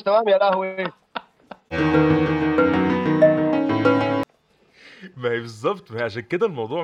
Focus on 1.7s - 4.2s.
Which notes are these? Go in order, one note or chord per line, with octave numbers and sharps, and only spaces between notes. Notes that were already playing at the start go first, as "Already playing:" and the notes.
Already playing: E2 C#5
D#3
D#3 B4
E2
D#3
D#3
F#2 B4
F#3
B3
D#3
D#3 D#5
D#3
C#4
A2
C#4 B4
C#4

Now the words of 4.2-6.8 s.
ما هي بالظبط ما هي عشان كده الموضوع